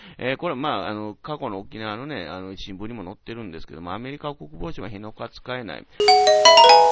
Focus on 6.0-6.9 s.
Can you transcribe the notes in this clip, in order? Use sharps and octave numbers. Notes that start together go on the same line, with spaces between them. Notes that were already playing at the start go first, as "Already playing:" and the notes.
Already playing: G#4
F#5
D#5
E5 B5
A#5
B4
G#5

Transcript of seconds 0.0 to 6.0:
えー、これ、まあ、あの、過去の沖縄のね、あの、新聞にも載ってるんですけども、アメリカ国防省は辺野古は使えない。